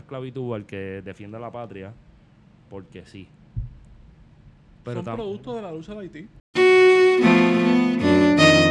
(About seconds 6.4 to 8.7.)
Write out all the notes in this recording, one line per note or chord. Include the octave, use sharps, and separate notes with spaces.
F#4
F3 A3 B3
B3
F#2 D4
F2 D#3 D#5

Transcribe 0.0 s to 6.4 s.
esclavitud al que defienda la patria, porque sí. Pero Son productos de la lucha de Haití.